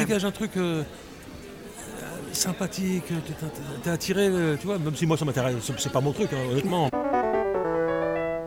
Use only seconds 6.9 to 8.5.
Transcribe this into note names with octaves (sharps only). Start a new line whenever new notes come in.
B3 D4
C#4
B3 F#4
A3
A3 G4
G3
F#3 A4
E3
B4
C#5
D5
E5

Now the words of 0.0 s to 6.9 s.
dégage un truc sympathique. t'es- attiré, tu vois, même si moi ça m'intéresse, c'est- pas mon truc, hein, honnêtement.